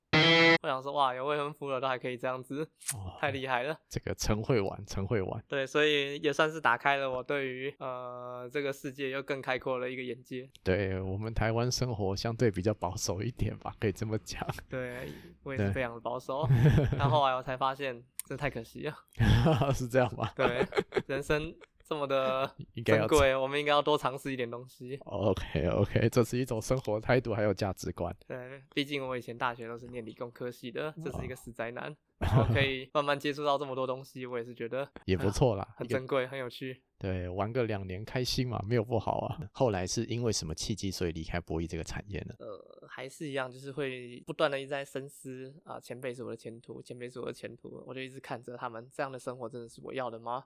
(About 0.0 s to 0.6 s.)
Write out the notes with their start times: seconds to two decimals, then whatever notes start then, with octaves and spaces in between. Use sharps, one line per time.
0.14 D#3
0.22 E3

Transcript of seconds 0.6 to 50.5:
我想说，哇，有未婚夫了都还可以这样子，太厉害了。这个陈慧婉，陈慧婉，对，所以也算是打开了我对于呃这个世界又更开阔了一个眼界。对我们台湾生活相对比较保守一点吧，可以这么讲。对，我也是非常的保守。然后后来我才发现，这太可惜了。是这样吗？对，人生。这么的珍贵，我们应该要多尝试一点东西。OK OK，这是一种生活态度，还有价值观。对，毕竟我以前大学都是念理工科系的，这是一个死宅男，然后可以 慢慢接触到这么多东西，我也是觉得也不错啦，很珍贵，很有趣。对，玩个两年开心嘛，没有不好啊。后来是因为什么契机，所以离开博弈这个产业呢？呃，还是一样，就是会不断的一直在深思啊，前辈是我的前途，前辈是我的前途，我就一直看着他们这样的生活，真的是我要的吗？